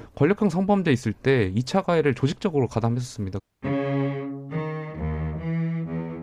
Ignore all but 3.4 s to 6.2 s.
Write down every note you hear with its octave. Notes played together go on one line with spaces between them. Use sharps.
C#3
D#3
D#2
E3
E2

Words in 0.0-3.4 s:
권력형 성범죄 있을 때 2차 가해를 조직적으로 가담했었습니다.